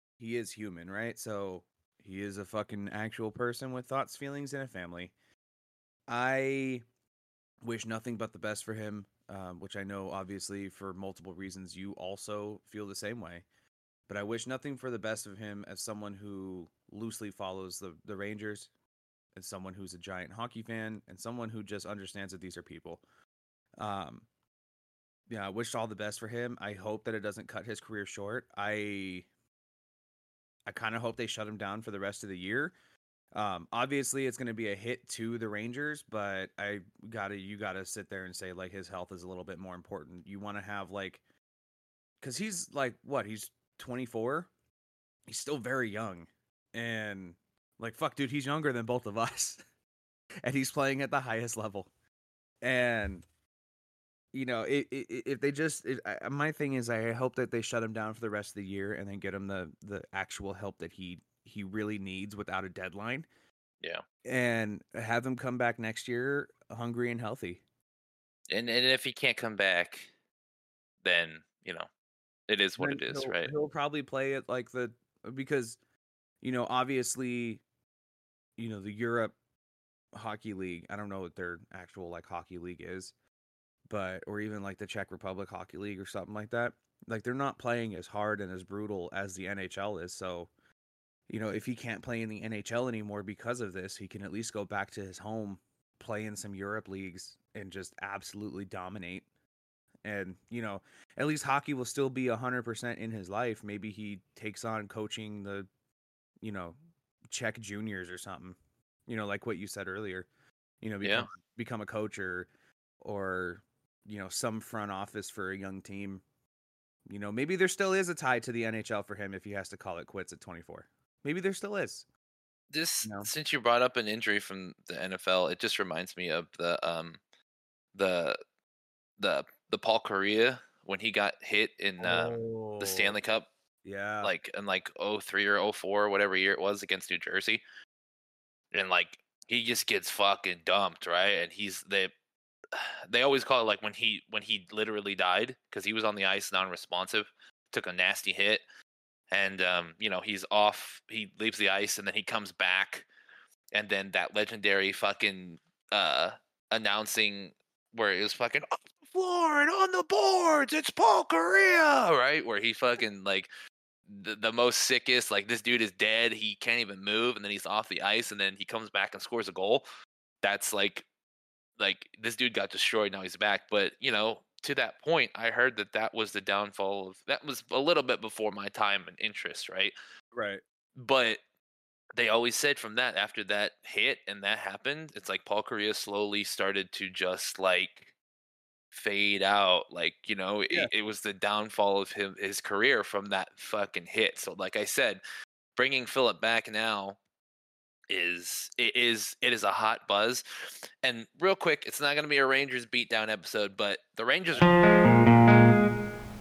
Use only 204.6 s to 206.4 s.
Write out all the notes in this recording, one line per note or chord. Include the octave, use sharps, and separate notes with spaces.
F3
G#3
A#2
A#2
G#3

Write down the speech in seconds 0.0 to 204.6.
he is human, right? So he is a fucking actual person with thoughts, feelings, and a family. I wish nothing but the best for him um, which I know obviously for multiple reasons you also feel the same way. But I wish nothing for the best of him as someone who loosely follows the, the Rangers, as someone who's a giant hockey fan, and someone who just understands that these are people. Um, yeah, I wish all the best for him. I hope that it doesn't cut his career short. I I kind of hope they shut him down for the rest of the year um, obviously, it's going to be a hit to the Rangers, but I gotta you gotta sit there and say like his health is a little bit more important. You want to have like, because he's like what? He's 24. He's still very young, and like fuck, dude, he's younger than both of us, and he's playing at the highest level. And you know, it, it, if they just, it, I, my thing is, I hope that they shut him down for the rest of the year and then get him the the actual help that he he really needs without a deadline. Yeah. And have him come back next year hungry and healthy. And and if he can't come back, then, you know, it is what it is, right? He'll probably play it like the because you know, obviously, you know, the Europe hockey league, I don't know what their actual like hockey league is, but or even like the Czech Republic hockey league or something like that. Like they're not playing as hard and as brutal as the NHL is, so you know, if he can't play in the NHL anymore because of this, he can at least go back to his home, play in some Europe leagues, and just absolutely dominate. And, you know, at least hockey will still be 100% in his life. Maybe he takes on coaching the, you know, Czech juniors or something, you know, like what you said earlier, you know, become, yeah. become a coach or, or, you know, some front office for a young team. You know, maybe there still is a tie to the NHL for him if he has to call it quits at 24. Maybe there still is. This since you brought up an injury from the NFL, it just reminds me of the um the the the Paul Kariya when he got hit in oh, the Stanley Cup. Yeah. Like in like 03 or 04 whatever year it was against New Jersey. And like he just gets fucking dumped, right? And he's they they always call it like when he when he literally died because he was on the ice non-responsive, took a nasty hit, and um, you know he's off. He leaves the ice, and then he comes back, and then that legendary fucking uh, announcing where it was fucking off the floor and on the boards. It's Paul Kariya, right? Where he fucking like the, the most sickest. Like this dude is dead. He can't even move, and then he's off the ice, and then he comes back and scores a goal. That's like like this dude got destroyed. Now he's back, but you know to that point, I heard that that was the downfall of that was a little bit before my time and interest, right? Right. But they always said from that after that hit and that happened, it's like Paul Kariya slowly started to just like fade out. Like you know, yeah. it, it was the downfall of him his career from that fucking hit. So, like I said, bringing Philip back now is it is it is a hot buzz. And real quick, it's not going to be a Rangers beatdown episode, but the Rangers